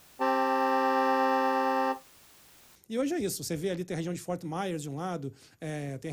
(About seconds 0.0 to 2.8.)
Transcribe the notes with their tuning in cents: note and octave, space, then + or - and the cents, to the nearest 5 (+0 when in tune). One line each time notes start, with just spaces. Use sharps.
C4 +20 G4 +0 A5 +15